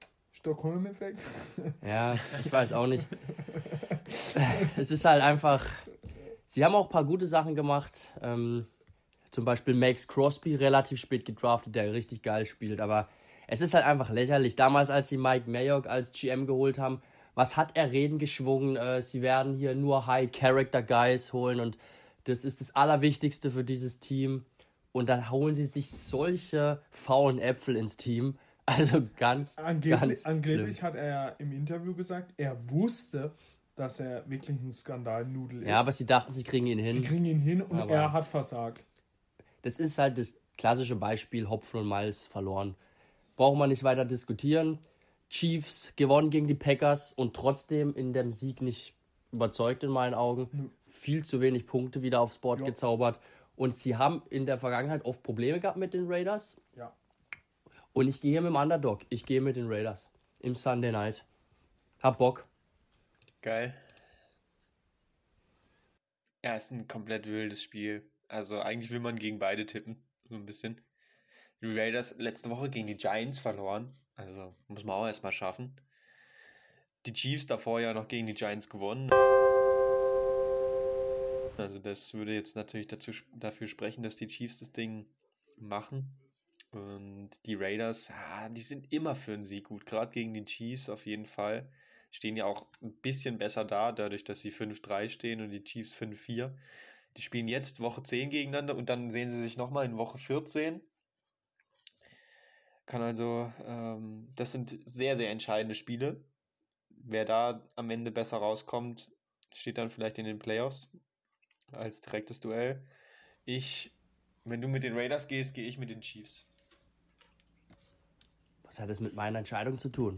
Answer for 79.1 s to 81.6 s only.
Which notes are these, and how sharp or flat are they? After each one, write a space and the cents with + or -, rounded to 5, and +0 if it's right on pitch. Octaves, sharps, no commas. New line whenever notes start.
G4 +0 C5 +0 F5 -30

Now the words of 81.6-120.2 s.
Also das würde jetzt natürlich dazu, dafür sprechen, dass die Chiefs das Ding machen. Und die Raiders, ja, die sind immer für einen Sieg gut, gerade gegen die Chiefs auf jeden Fall. Stehen ja auch ein bisschen besser da, dadurch, dass sie 5-3 stehen und die Chiefs 5-4. Die spielen jetzt Woche 10 gegeneinander und dann sehen sie sich nochmal in Woche 14. Kann also, ähm, das sind sehr, sehr entscheidende Spiele. Wer da am Ende besser rauskommt, steht dann vielleicht in den Playoffs als direktes Duell. Ich, wenn du mit den Raiders gehst, gehe ich mit den Chiefs. Was hat das mit meiner Entscheidung zu tun?